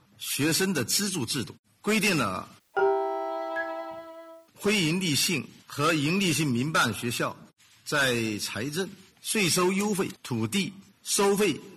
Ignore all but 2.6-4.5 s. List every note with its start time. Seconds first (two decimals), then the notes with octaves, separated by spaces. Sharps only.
2.77 E4 G4 G5 A#5
3.56 G#6